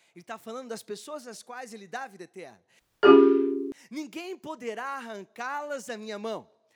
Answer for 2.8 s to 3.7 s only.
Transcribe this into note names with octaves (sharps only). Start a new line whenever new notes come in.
C#4 F4 G4 G#4